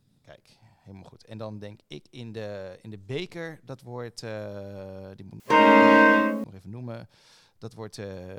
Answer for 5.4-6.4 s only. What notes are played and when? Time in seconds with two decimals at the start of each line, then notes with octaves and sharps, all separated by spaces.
5.50 G#3 A3 C#4 D#4 A#4 C5